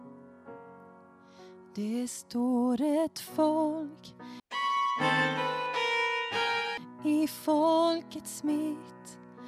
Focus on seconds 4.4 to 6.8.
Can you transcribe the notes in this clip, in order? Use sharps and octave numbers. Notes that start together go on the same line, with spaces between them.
B5 C#6
D#3 B3 C4 A4 C5 A6
B4
A#4 B4
A#4 G5 G#5 A#5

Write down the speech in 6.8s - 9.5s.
i folkets mitt